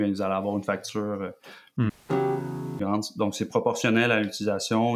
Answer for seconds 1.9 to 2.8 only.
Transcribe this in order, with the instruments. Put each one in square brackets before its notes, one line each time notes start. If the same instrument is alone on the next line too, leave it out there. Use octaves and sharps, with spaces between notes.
[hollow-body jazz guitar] E2 C#3 F#3 [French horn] G4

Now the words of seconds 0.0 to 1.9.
vous allez avoir une facture euh, plus Hmm.